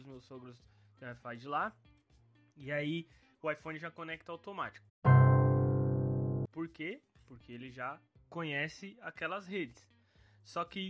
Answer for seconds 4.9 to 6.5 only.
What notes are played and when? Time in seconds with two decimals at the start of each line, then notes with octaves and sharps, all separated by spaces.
5.04 G1 C3 C6 G6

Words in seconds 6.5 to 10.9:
Por quê? Porque ele já conhece aquelas redes. Só que